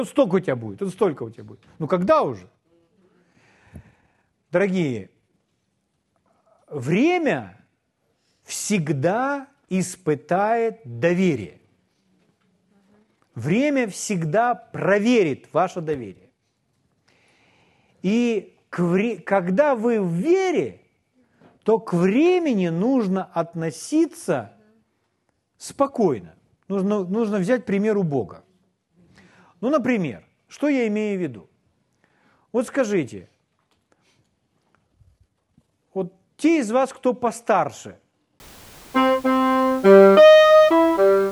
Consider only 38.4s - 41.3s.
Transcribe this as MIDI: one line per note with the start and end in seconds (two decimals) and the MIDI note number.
38.95 39.14 60
39.25 39.76 60
39.83 40.15 55
40.17 40.67 75
40.70 40.91 64
40.97 41.26 55